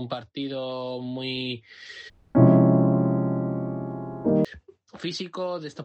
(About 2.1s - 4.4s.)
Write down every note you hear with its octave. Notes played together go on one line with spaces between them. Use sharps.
C3 F3 G#3 C#4 E4
D#3 G3 A#3 D#4